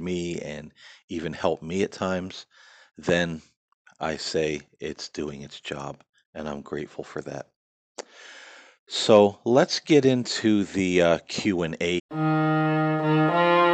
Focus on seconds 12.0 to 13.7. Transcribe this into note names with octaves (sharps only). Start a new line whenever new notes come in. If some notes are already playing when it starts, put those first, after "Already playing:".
D#3
D#3
F3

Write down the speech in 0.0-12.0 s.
me and even help me at times, then I say it's doing its job, and I'm grateful for that. So let's get into the uh, Q and A